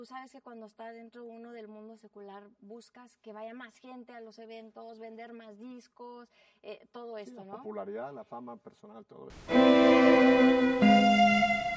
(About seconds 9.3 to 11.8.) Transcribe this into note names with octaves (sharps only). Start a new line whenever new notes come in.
C4 E4 B4 C5 D5
G#3 F5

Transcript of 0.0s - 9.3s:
sabes que cuando está dentro uno del mundo secular, buscas que vaya más gente a los eventos, vender más discos, eh, todo Sí, esto, la ¿no? popularidad, la fama personal, todo